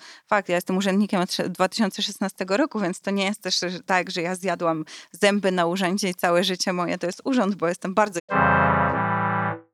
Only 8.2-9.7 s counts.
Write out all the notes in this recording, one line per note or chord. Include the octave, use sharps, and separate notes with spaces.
F2 C#3 E3 G3 C5
A2 E3 G3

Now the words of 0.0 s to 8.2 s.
fakt, ja jestem urzędnikiem od trze- 2016 roku, więc to nie jest też tak, że ja zjadłam zęby na urzędzie i całe życie moje to jest urząd, bo jestem bardzo